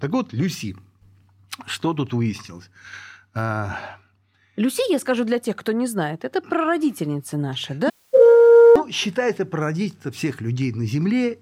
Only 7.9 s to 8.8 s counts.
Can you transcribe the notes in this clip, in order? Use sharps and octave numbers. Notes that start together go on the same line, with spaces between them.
C5
A#4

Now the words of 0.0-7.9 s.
Так вот, Люси, что тут выяснилось? А, Люси, я скажу для тех, кто не знает, это прародительница наша, да?